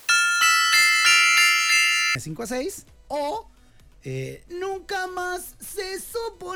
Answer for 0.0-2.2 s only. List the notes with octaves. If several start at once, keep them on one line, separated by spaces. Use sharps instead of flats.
F6 A6 E7
E6 B6 E7
A6 C7 E7
F6 A6 D7 F7
A6 C7 F7
A6 C7 E7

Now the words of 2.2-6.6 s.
de 5 a 6, o eh, nunca más se supo